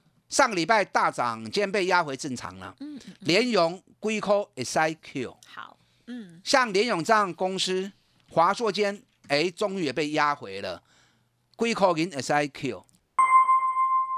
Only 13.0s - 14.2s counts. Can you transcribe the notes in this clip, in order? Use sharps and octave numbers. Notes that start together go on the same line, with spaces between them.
C6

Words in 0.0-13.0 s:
上个礼拜大涨，今天被压回正常了，嗯，联咏龟壳 SIQ。好，嗯，像联咏这样公司，华硕间哎，终于也被压回了。贵口银 SIQ，